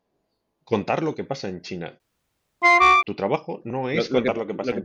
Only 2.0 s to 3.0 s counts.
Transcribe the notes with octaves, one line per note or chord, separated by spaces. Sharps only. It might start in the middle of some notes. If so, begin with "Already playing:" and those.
F4 C7
F#4 D6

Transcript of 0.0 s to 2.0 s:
contar lo que pasa en China.